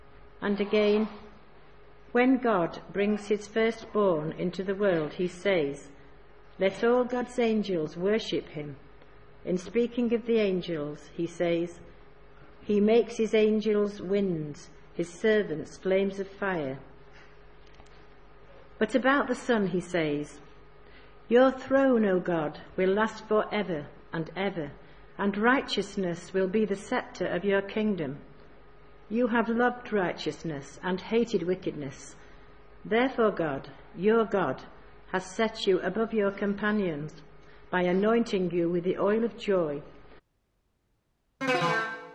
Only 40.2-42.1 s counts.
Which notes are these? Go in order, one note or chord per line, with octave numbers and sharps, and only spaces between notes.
C4
B3
F4
E3
A3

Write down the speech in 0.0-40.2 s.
And again, when God brings his firstborn into the world, he says, Let all God's angels worship him. In speaking of the angels, he says, He makes his angels winds, his servants flames of fire. But about the Son, he says, Your throne, O God, will last for ever and ever and righteousness will be the sceptre of your kingdom. You have loved righteousness and hated wickedness. Therefore, God, your God, has set you above your companions by anointing you with the oil of joy.